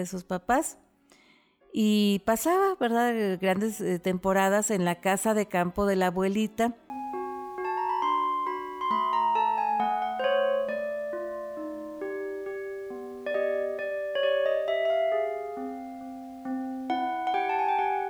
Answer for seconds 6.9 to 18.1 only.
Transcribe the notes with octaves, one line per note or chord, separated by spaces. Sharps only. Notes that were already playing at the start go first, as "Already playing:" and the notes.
Already playing: C4 G#5
F#4
F#4
A5
A#5
B5
D4 C6
F#4 B5
C6
A3 B5
A#5
A4 A5
G#5
A3 F#5
F#5
C5
A3 C#5
A3 D5
F4
D#4
G4
G4
B3
D5
G4 D#5
G4 D5
C#5
G4 D5
D#5
G4 E5
E5
F5
G#4
C4
C4
C4
E4 F#5
F#5
G4 G5
A5
G#5
G5
G4 F#5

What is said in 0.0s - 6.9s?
De sus papás. Y pasaba, ¿verdad? Grandes eh, temporadas en la casa de campo de la abuelita